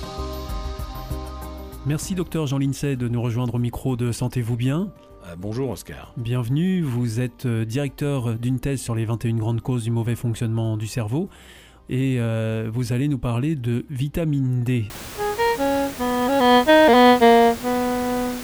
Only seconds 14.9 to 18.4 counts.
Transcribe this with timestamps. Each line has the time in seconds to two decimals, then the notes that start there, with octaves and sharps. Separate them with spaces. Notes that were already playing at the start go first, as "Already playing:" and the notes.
15.18 G#4
15.38 A#4
15.58 C#4
15.99 B3
16.29 C#4
16.40 B3
16.68 D#4
16.88 A#3
16.94 B3
17.21 A#3
17.62 B3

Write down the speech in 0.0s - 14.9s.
Merci docteur Jean Lincey de nous rejoindre au micro de Sentez-vous bien. Euh, bonjour Oscar. Bienvenue, vous êtes euh, directeur d'une thèse sur les 21 grandes causes du mauvais fonctionnement du cerveau et euh, vous allez nous parler de vitamine D.